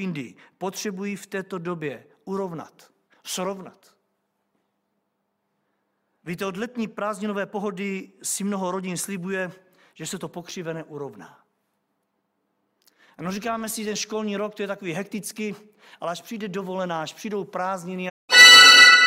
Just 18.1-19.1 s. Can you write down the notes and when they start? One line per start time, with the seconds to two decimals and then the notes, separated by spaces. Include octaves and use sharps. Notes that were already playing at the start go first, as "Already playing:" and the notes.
18.32 E6 F#6 B6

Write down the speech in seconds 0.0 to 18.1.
jindy potřebují v této době urovnat, srovnat. Víte, od letní prázdninové pohody si mnoho rodin slibuje, že se to pokřivené urovná. No říkáme si, ten školní rok, to je takový hektický, ale až přijde dovolená, až přijdou prázdniny,